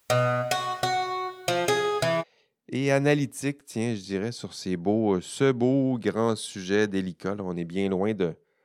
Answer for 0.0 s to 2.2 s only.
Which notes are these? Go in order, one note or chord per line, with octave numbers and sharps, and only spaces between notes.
B2
F#4
F#4
F3
G#4
E3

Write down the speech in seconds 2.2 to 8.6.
et analytique, tiens, je dirais, sur ces beaux, euh, ce beau grand sujet délicat. on est bien loin de,